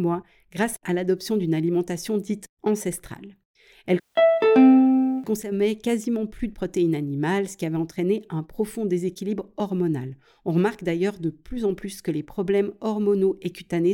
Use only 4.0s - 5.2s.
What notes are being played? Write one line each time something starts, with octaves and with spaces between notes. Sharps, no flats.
E5
A4
C4